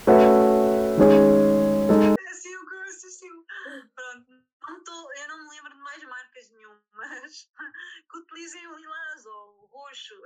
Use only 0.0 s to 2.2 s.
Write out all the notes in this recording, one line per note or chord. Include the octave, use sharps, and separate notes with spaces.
A3 C#4 F#4 B4 E5
D#3 G#3 C#4 G#4
G#3 D#4 A4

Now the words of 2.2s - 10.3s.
É assim o que eu associo. Pronto, não tô, eu não me lembro de mais marcas nenhumas que utilizem o lilás ou o roxo.